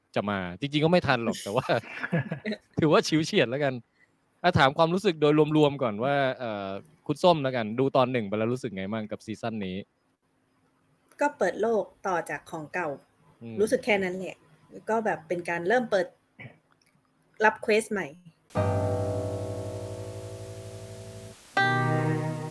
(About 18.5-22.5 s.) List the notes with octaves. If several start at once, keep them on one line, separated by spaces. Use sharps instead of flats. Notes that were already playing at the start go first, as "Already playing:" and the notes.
A1 G2 G4 D#5
B2 D#3 G4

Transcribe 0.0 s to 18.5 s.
จะมา จริง ๆ ก็ไม่ทันหรอกแต่ว่าถือว่าฉิวเฉียดแล้วกันอะถามความรู้สึกโดยรวมๆก่อนว่าเอ่อคุณส้มแล้วกัน ดูตอนหนึ่งไปแล้วรู้สึกไงบ้างกับซีซั่นนี้ก็เปิดโลกต่อจากของเก่าอืมรู้สึกแค่นั้นแหละแล้วก็แบบเป็นการเริ่มเปิด รับ quest ใหม่